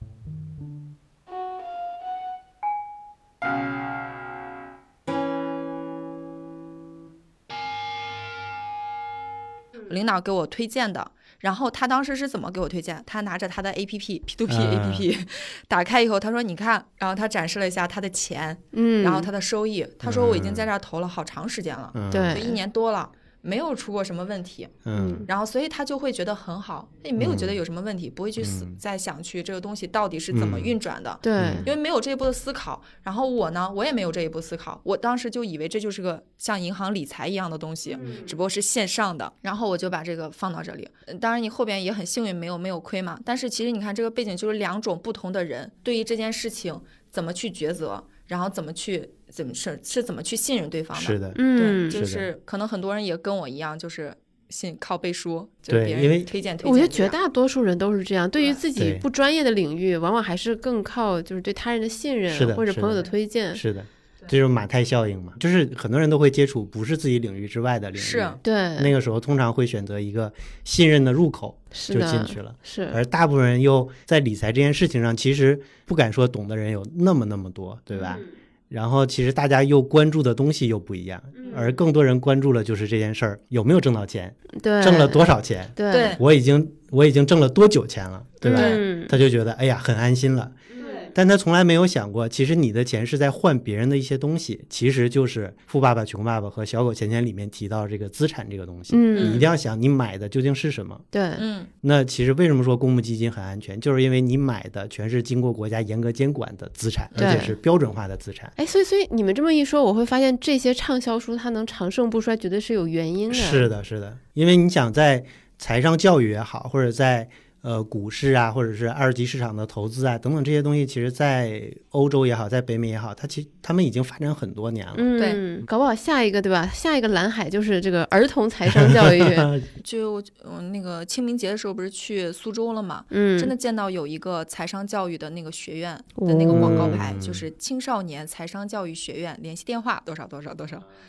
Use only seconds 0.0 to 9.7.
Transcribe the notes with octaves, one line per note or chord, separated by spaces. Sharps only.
A2
F#2 D#3
D3 D4
F#4
F5
F#5
G#5
B1 C#3 F5
E3 C#4
A#4 G#5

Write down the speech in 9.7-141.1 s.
领导给我推荐的。然后他当时是怎么给我推荐？他拿着他的 A P P P to P 啊 A P P 打开以后，他说：“你看。”然后他展示了一下他的钱，嗯，然后他的收益。他说：“我已经在这儿投了好长时间了，嗯对就一年多了，没有出过什么问题。嗯然后，所以他就会觉得很好，他也没有觉得有什么问题，不会去死嗯再想去这个东西到底是怎么嗯运转的。对嗯因为没有这一步的思考，然后我呢，我也没有这一步思考，我当时就以为这就是个像银行理财一样的东西，只不过是线上的，然后我就把这个放到这里。呃当然，你后边也很幸运，没有没有亏嘛。但是其实你看这个背景就是两种不同的人对于这件事情怎么去抉择，然后怎么去怎么是是怎么去信任对方的。是的，嗯，就是可能很多人也跟我一样，就是信靠背书，就对因为别人推荐推荐。我觉得绝大多数人都是这样，对于自己不专业的领域，往往还是更靠就是对他人的信任是的是或者朋友的的推荐。是的，这就是马太效应嘛，就是很多人都会接触不是自己领域之外的领域，是对，那个时候通常会选择一个信任的入口就是的，进去了。是而大部分人又在理财这件事情上，其实不敢说懂的人有那么那么多，对吧？嗯然后其实大家又关注的东西又不一样，嗯。而更多人关注了就是这件事儿有没有挣到钱，对。挣了多少钱，对。对。我已经我已经挣了多久钱了，对吧？嗯。他就觉得哎呀很安心了。但他从来没有想过，其实你的钱是在换别人的一些东西，其实就是《富爸爸穷爸爸》和《小狗钱钱》里面提到这个资产这个东西。嗯你一定要想，你买的究竟是什么？对嗯，那其实为什么说公募基金很安全，就是因为你买的全是经过国家严格监管的资产，而且是标准化的资产。哎，所以所以你们这么一说，我会发现这些畅销书它能长盛不衰，绝对是有原因的。是的，是的，因为你想在财商教育也好，或者在呃股市啊，或者是二级市场的投资啊等等这些东西，其实在欧洲也好，在北美也好，它其实他们已经发展很多年了。嗯，搞不好下一个对吧？下一个蓝海就是这个儿童财商教育。就嗯那个清明节的时候不是去苏州了嘛， 嗯，真的见到有一个财商教育的那个学院的那个广告牌，哦就是青少年财商教育学院，联系电话多少多少多少。